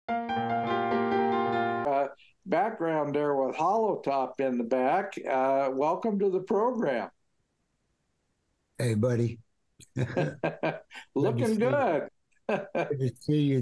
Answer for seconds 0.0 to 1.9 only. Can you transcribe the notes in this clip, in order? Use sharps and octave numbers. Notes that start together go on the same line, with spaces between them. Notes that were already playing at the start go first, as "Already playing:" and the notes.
A#3 F5
G5
A#2
F5
A#2 F4
G4
A#3 G4
G4
A#3
F4
A#2
F4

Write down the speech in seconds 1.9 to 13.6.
Uh, background there with Hollow Top in the back. Uh, welcome to the program. Hey, buddy. Looking good. Good to see you